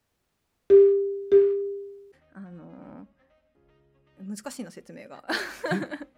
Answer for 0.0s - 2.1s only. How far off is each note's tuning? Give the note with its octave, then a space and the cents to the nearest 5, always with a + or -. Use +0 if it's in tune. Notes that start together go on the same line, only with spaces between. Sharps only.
G4 +20
G4 +30